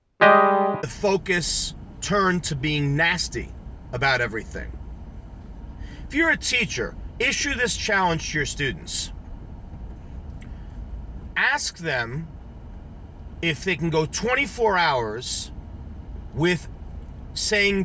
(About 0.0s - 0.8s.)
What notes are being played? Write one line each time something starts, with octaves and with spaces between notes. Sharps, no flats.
G3 G#3 G4 D#5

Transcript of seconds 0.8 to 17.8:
the focus turned to being nasty about everything. If you're a teacher, issue this challenge to your students. Ask them if they can go 24 hours with saying